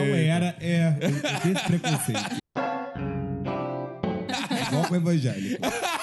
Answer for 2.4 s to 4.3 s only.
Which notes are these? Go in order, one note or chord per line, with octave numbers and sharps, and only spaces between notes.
B3 C4 C#5 F5 F#5 A5
C2 F#2 C#3
C3 F3 D4 E4 G4
G#2 F#3 A3 C4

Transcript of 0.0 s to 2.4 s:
não era, é, eu tenho esse preconceito.